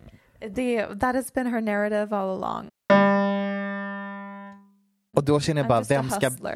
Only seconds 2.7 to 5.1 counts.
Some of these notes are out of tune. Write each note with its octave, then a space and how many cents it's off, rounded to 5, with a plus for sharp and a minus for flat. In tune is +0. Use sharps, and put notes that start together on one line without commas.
G3 +25